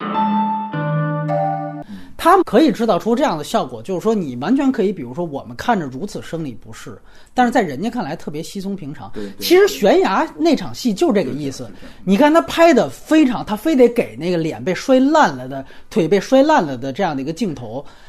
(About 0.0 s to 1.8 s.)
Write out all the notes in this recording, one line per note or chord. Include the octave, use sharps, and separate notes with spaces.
G#2 D3 F3
G#3 A5
D#3 D4
D5 F5 G5